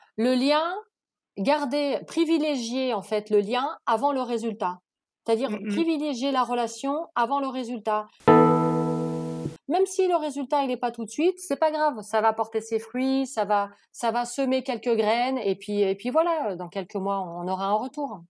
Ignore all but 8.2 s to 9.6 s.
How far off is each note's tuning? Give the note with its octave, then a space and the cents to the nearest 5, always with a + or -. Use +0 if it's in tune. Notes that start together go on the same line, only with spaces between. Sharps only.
E3 -30 B3 +0 A4 +0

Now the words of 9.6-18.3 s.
Même si le résultat il est pas tout de suite, c'est pas grave, ça va porter ses fruits, ça va ça va semer quelques graines et puis et puis voilà, dans quelques mois on aura un retour.